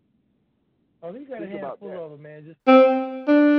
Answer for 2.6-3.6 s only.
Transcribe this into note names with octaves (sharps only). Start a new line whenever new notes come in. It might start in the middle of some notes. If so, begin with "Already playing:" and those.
C4
D4